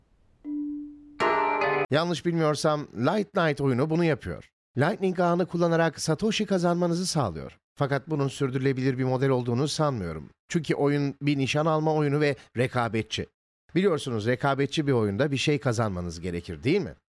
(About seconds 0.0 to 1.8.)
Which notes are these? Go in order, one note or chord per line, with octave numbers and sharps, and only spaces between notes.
D4
G#3 D4 F4 G4 A#4 E5 E6
D3 B3 G#4 D5 F5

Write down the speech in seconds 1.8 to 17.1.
Yanlış bilmiyorsam Light Night oyunu bunu yapıyor. Lightning ağını kullanarak Satoshi kazanmanızı sağlıyor. Fakat bunun sürdürülebilir bir model olduğunu sanmıyorum. Çünkü oyun bir nişan alma oyunu ve rekabetçi. Biliyorsunuz rekabetçi bir oyunda bir şey kazanmanız gerekir değil mi?